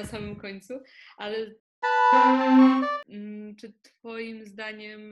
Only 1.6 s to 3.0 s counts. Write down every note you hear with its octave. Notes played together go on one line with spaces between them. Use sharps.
B4 A5 B5
C4
A5
C#6
D5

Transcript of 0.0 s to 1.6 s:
samym końcu. Ale